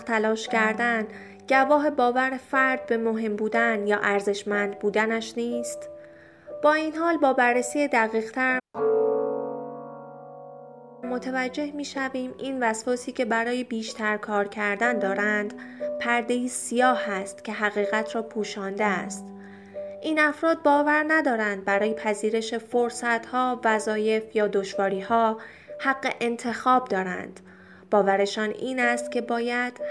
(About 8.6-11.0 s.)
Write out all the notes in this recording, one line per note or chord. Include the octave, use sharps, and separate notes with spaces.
D3 A#3 B3 C#4